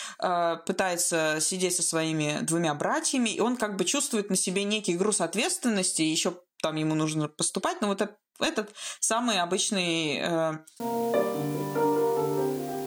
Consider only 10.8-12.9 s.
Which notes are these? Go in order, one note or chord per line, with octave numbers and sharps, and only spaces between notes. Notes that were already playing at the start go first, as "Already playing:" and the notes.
Already playing: C3 F3 A#3 E4 A#4
A#3
G3 D5
D3
G3
D4 A#4
F4 A#4
D3 A4
C4 G4
F4
G4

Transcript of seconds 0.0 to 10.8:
э, пытается сидеть со своими двумя братьями, и он как бы чувствует на себе некий груз ответственности, еще там ему нужно поступать, но вот этот самый обычный э,